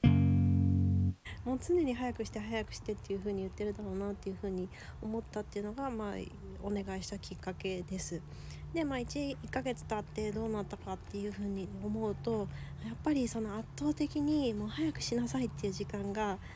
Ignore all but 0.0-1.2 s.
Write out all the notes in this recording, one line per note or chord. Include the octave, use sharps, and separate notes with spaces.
F#2 C#3 A#3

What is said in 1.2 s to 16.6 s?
もう常に早くして早くしてっていう風に言ってるだろうなっていう風に思ったっていうのが、まあ、お願いしたきっかけです。でまあ 1, 1ヶ月経ってどうなったかっていう風に思うと やっぱりその圧倒的にもう早くしなさいっていう時間が